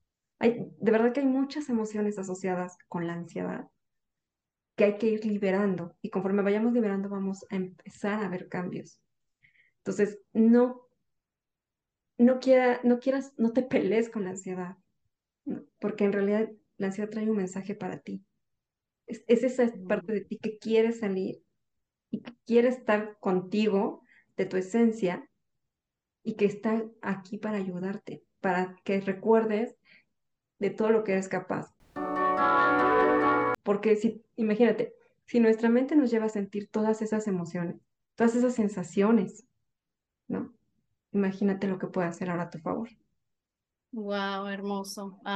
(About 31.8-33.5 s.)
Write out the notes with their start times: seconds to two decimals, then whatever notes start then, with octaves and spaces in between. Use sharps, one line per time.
31.96 F#3 D4
32.16 D4 F#4
32.37 B2 C#4 E4
32.59 D4
32.79 B3 F#4 A4
33.00 D4 F#4
33.21 B2 C#4 E4